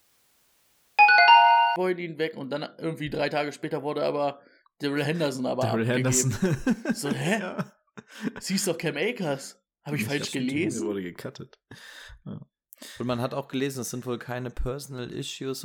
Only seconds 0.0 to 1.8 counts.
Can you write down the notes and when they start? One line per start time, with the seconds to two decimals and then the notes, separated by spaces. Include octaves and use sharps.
0.99 G#5
1.08 F#6
1.18 F5
1.28 A#5